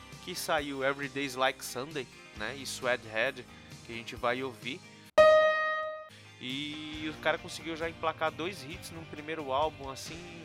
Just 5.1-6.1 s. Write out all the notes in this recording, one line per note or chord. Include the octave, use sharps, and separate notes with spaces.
D#5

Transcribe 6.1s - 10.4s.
E o cara conseguiu já emplacar dois hits num primeiro álbum, assim,